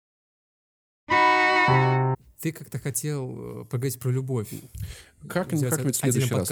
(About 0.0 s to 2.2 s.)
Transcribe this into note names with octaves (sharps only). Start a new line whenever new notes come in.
D#4 F#4 B5
C3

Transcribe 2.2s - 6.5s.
Ты как-то хотел э, поговорить про любовь. Как, как-нибудь в следующий раз?